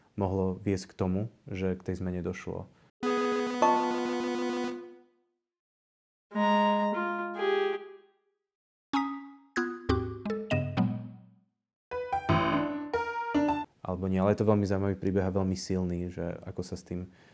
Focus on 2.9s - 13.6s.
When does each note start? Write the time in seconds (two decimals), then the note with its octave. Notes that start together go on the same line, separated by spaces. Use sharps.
3.03 B3 G#4
3.62 F4 D#5 A5 C#6
6.33 G#3 A#5
6.94 F4
7.36 G4 G#4
8.93 C#4 G#5 A#5 D#6 B6
9.56 B3 F4 D#6 F#6 G#6
9.89 D#2 G#2 C4 F#4 G4 D6
10.26 G#3 A4
10.50 G2 C#3 B3 D#5 E7
10.77 A#2 F#3 G#3 B3
11.91 B4
12.13 G5
12.29 A1
12.52 D4
12.93 A#4
13.34 D4
13.48 A5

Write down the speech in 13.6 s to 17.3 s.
alebo nie. Ale je to veľmi zaujímavý príbeh a veľmi silný, že ako sa s tým